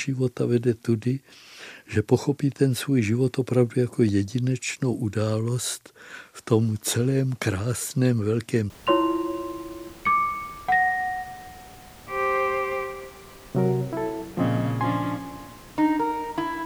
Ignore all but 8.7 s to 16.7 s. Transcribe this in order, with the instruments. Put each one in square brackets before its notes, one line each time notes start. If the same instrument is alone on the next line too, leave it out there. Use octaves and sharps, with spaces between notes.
[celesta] E4 F4 C#5 C6 F7
D6 C#7
F#5 A#6
[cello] G4 C5
[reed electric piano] C3 F#3 A#4
E4 A4
[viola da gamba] A#2 C#3 [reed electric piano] F3 C4 D#5
[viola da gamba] F3 C#4 D4 [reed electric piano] G#5 C6
[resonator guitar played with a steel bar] D#4
A#4
E4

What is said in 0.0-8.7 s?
života vede tudy, že pochopí ten svůj život opravdu jako jedinečnou událost v tom celém krásném velkém